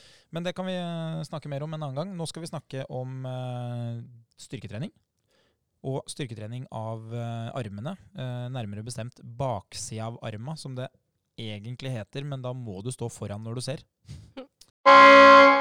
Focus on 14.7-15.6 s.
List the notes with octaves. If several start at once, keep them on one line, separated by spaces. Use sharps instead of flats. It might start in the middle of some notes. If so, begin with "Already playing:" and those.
C#4 C6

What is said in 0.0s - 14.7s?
Men det kan vi eh, snakke mer om en annen gang. Nå skal vi snakke om eh, styrketrening. Og styrketrening av eh, armene, nærmere bestemt baksida av arma, som det egentlig heter, men da må du stå foran når du ser.